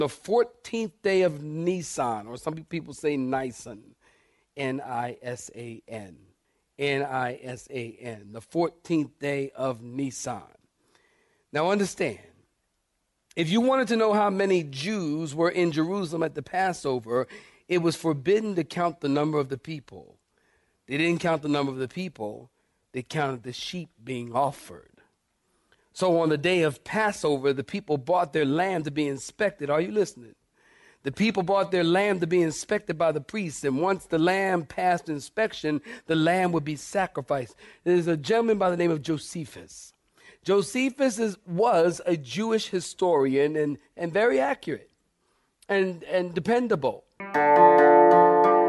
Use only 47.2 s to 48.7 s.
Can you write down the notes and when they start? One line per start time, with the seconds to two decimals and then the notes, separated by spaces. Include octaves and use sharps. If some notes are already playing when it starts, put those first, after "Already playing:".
Already playing: G3
47.34 D3
47.56 F3
47.78 D3
48.11 F3
48.44 G3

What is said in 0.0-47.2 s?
the 14th day of Nisan, or some people say Nisan, N I S A N. N I S A N, the 14th day of Nisan. Now understand, if you wanted to know how many Jews were in Jerusalem at the Passover, it was forbidden to count the number of the people. They didn't count the number of the people, they counted the sheep being offered. So on the day of Passover, the people bought their lamb to be inspected. Are you listening? The people brought their lamb to be inspected by the priests, and once the lamb passed inspection, the lamb would be sacrificed. There's a gentleman by the name of Josephus. Josephus is, was a Jewish historian and, and very accurate and, and dependable